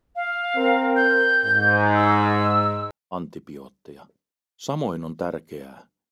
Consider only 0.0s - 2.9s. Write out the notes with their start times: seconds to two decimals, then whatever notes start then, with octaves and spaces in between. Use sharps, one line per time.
0.16 F5
0.56 C4 A#4
0.96 G6
1.45 G#2
1.95 E6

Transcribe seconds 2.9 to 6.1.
antibiootteja. Samoin on tärkeää,